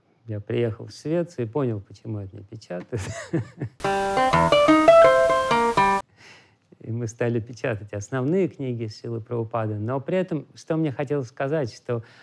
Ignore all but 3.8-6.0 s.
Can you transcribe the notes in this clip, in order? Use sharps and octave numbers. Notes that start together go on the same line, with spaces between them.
G3
C4
E2
D5
D#4
E5
C5
C5
A#3
G3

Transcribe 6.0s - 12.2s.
И мы стали печатать основные книги Силы Правопады. Но при этом, что мне хотелось сказать, что